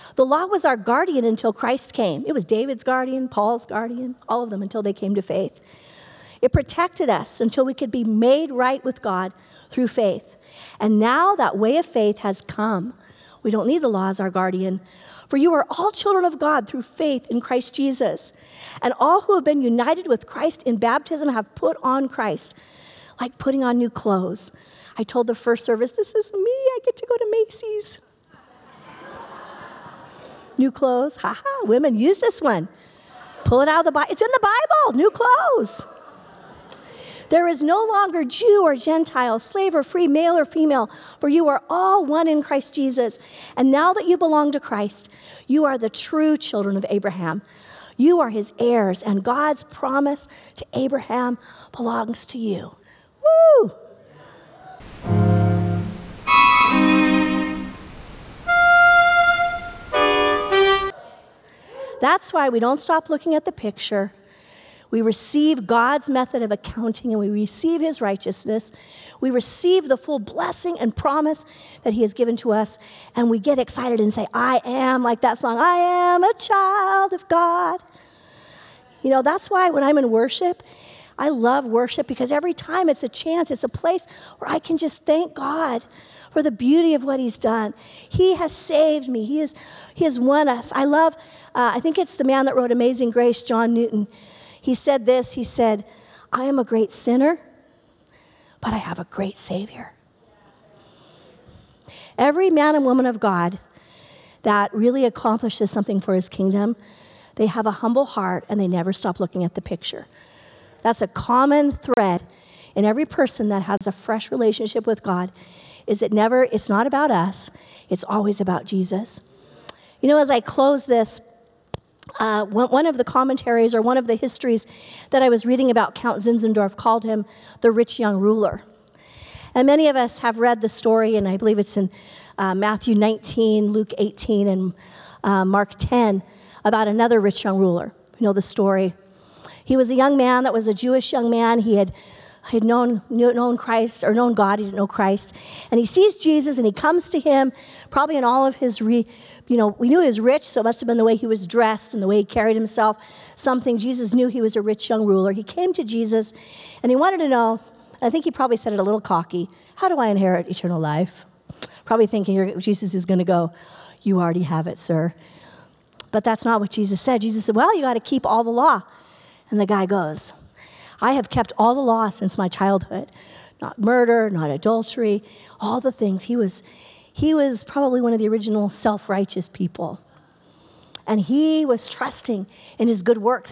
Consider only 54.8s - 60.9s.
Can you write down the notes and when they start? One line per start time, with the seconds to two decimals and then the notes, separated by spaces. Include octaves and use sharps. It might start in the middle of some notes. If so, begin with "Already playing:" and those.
55.03 G#2 F3
56.27 B5 C#6 D#6 E6
56.67 G3 C4 D#4
58.48 F5
59.93 D4 F#4 G#4 B4 D5
60.51 G4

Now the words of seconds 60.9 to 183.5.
That's why we don't stop looking at the picture. We receive God's method of accounting and we receive his righteousness. We receive the full blessing and promise that he has given to us. And we get excited and say, I am, like that song, I am a child of God. You know, that's why when I'm in worship, I love worship because every time it's a chance, it's a place where I can just thank God for the beauty of what He's done. He has saved me. He has, he has won us. I love, uh, I think it's the man that wrote Amazing Grace, John Newton. He said this He said, I am a great sinner, but I have a great Savior. Every man and woman of God that really accomplishes something for his kingdom, they have a humble heart and they never stop looking at the picture. That's a common thread in every person that has a fresh relationship with God is it never it's not about us, it's always about Jesus. You know, as I close this, uh, one of the commentaries or one of the histories that I was reading about Count Zinzendorf called him the rich young ruler. And many of us have read the story, and I believe it's in uh, Matthew 19, Luke 18, and uh, Mark 10 about another rich young ruler. You know the story. He was a young man that was a Jewish young man. He had had known, known Christ or known God, he didn't know Christ. And he sees Jesus and he comes to him, probably in all of his, re, you know, we knew he was rich, so it must have been the way he was dressed and the way he carried himself, something. Jesus knew he was a rich young ruler. He came to Jesus and he wanted to know, I think he probably said it a little cocky, how do I inherit eternal life? Probably thinking Jesus is going to go, You already have it, sir. But that's not what Jesus said. Jesus said, Well, you got to keep all the law. And the guy goes, I have kept all the law since my childhood not murder, not adultery, all the things. He was, he was probably one of the original self righteous people. And he was trusting in his good works.